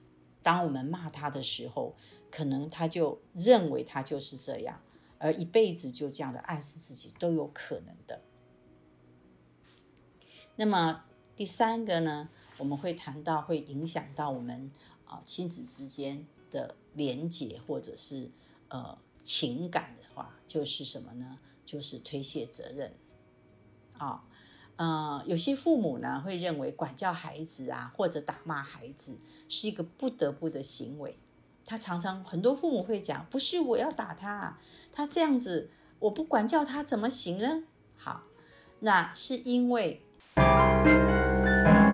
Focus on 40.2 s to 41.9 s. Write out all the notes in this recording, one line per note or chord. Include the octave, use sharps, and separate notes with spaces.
C2 G3 G#4 D6
C6 F6
D#4 C5 F6 C7
F#5
F#6 A6
E3 G#3 C4 C#4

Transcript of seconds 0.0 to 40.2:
当我们骂他的时候，可能他就认为他就是这样。而一辈子就这样的暗示自己都有可能的。那么第三个呢，我们会谈到会影响到我们啊亲子之间的连结或者是呃情感的话，就是什么呢？就是推卸责任。啊，呃，有些父母呢会认为管教孩子啊或者打骂孩子是一个不得不的行为。他常常很多父母会讲，不是我要打他，他这样子我不管教他怎么行呢？好，那是因为